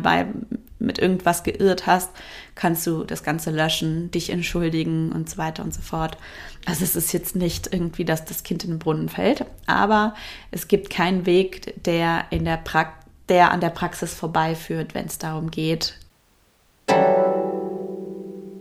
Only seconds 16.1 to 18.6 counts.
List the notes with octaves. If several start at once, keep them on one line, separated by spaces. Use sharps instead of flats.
E3 F#3 G3 E4 A4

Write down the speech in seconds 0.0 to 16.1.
bei mit irgendwas geirrt hast, kannst du das Ganze löschen, dich entschuldigen und so weiter und so fort. Also es ist jetzt nicht irgendwie, dass das Kind in den Brunnen fällt, aber es gibt keinen Weg, der in der pra der an der Praxis vorbeiführt, wenn es darum geht,